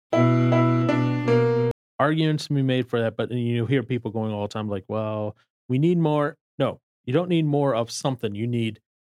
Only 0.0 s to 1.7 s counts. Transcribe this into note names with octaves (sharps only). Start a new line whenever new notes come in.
B2 E4
E4
B2 D4
B2 A#3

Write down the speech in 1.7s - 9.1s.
arguments to be made for that but you hear people going all the time like well we need more no you don't need more of something you need